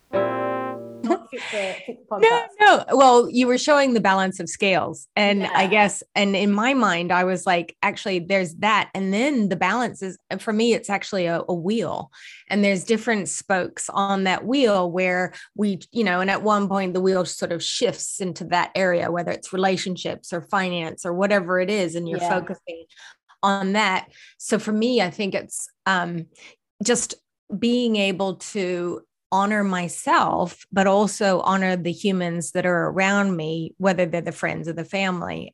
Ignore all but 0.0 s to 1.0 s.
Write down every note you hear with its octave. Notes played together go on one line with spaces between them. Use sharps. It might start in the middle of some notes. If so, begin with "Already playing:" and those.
A#2 G3 C4 E4